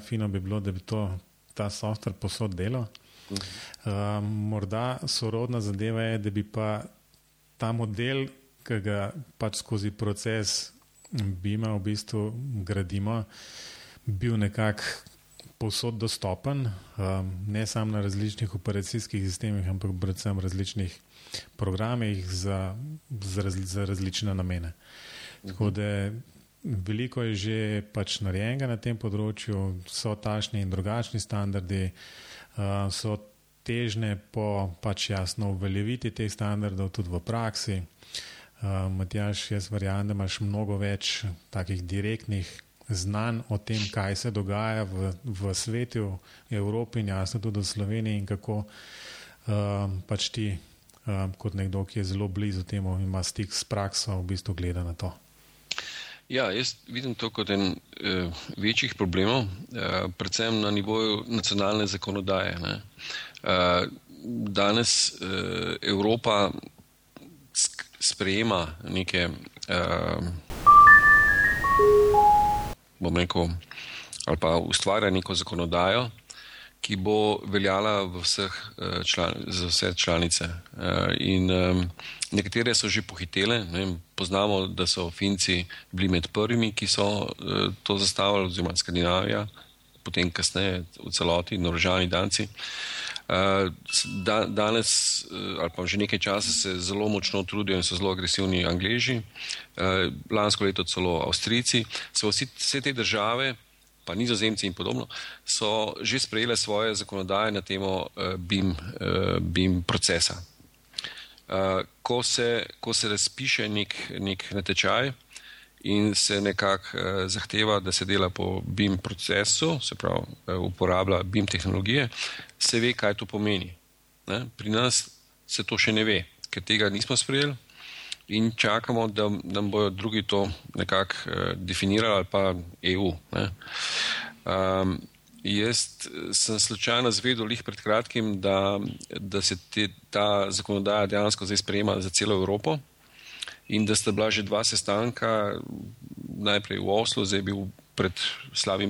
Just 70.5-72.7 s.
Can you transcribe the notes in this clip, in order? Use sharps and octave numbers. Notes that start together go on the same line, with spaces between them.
D6
A6
G#6
A#6
C#6
G#4
G#5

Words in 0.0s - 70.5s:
fino bi bilo, da bi to ta softver posod delo. Um, morda sorodna zadeva je, da bi pa ta model, ki ga pač skozi proces BIM-a v bistvu gradimo, bil nekako posod dostopen, um, ne samo na različnih operacijskih sistemih, ampak predvsem različnih programih za, za, za različne namene. Tako da Veliko je že pač narejenega na tem področju, so tašni in drugačni standardi, uh, so težne po pač jasno uveljaviti teh standardov tudi v praksi. Uh, Matjaš, jaz verjamem, da imaš mnogo več takih direktnih znanj o tem, kaj se dogaja v, v svetu, v Evropi in jasno tudi v Sloveniji in kako uh, pač ti, kot nekdo, ki je zelo blizu temu, ima stik s prakso, v bistvu gleda na to. Ja, jaz vidim to kot en uh, večjih problemov, uh, predvsem na nivoju nacionalne zakonodaje. Uh, danes uh, Evropa sprejema neke, uh,